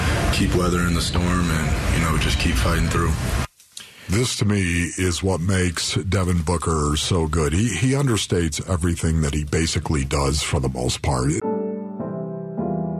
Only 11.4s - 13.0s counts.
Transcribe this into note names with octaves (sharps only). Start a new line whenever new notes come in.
A2 G3 D4 A4
C3 E3 G3 C4
E2 E3 G3 A#3 F4